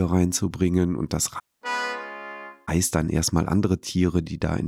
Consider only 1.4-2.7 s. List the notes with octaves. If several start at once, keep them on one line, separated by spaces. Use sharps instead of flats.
G#3 B3 C#4 F4 B4